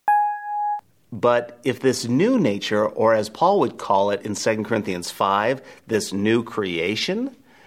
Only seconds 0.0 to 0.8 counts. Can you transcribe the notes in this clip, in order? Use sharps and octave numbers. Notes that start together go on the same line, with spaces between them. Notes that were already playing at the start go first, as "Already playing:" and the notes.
G#5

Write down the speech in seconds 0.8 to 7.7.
But if this new nature, or as Paul would call it in 2 Corinthians 5, this new creation,